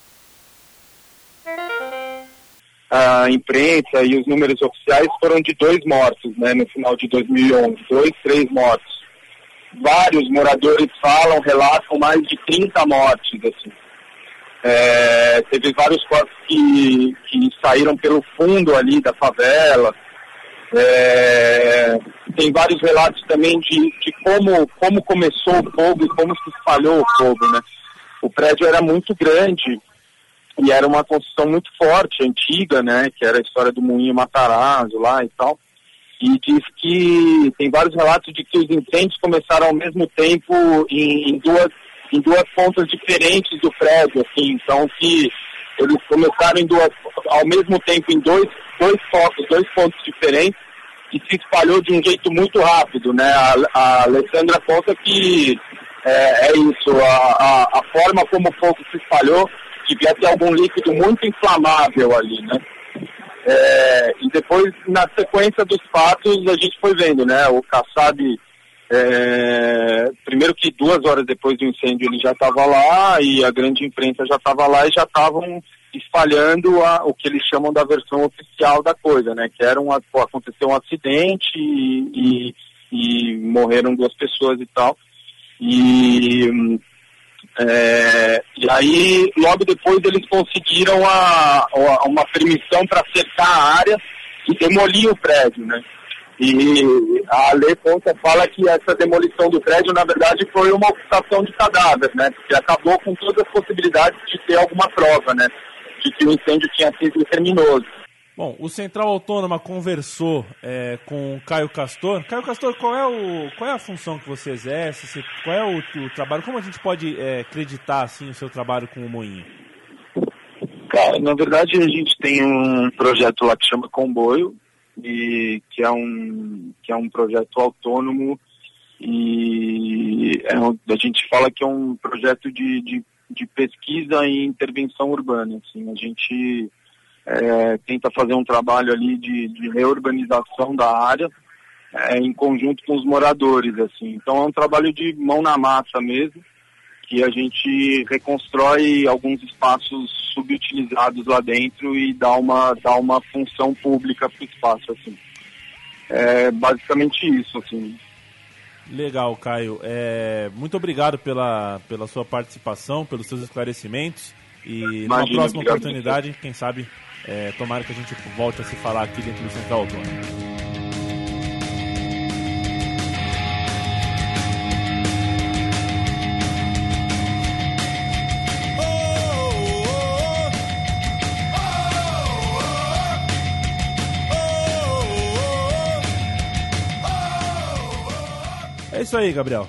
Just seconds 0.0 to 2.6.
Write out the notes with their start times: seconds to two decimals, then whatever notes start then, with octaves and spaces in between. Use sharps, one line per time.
1.46 E4
1.58 F4
1.69 A#4
1.80 C4
1.91 C4